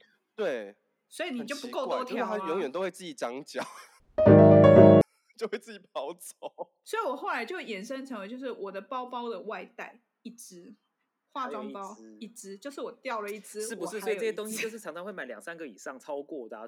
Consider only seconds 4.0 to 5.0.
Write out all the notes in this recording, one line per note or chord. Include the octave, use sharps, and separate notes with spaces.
D#5
G#2 D#3 F#3 D5
E5
D5
C#5
G#2 D#3 F#3 E5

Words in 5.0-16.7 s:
就会自己跑走。所以我后来就衍生成为，就是我的包包的外带一只，化妆包一只，就是我掉了一只，是不是？所以这些东西就是常常会买两三个以上，超过的啊。